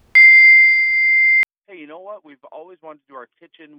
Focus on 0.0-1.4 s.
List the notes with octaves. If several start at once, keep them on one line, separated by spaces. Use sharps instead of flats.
C7